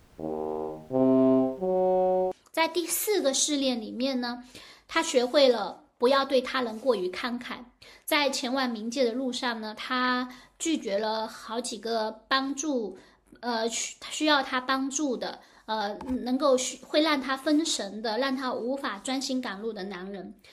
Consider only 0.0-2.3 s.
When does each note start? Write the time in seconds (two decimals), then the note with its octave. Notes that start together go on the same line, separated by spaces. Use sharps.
0.19 D#2
0.92 C3
1.60 F#3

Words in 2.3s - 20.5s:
在第四个试炼里面呢，他学会了。不要对他人过于慷慨。在前往冥界的路上呢，他拒绝了好几个帮助，呃，需需要他帮助的，呃，能够会让他分神的，让他无法专心赶路的男人，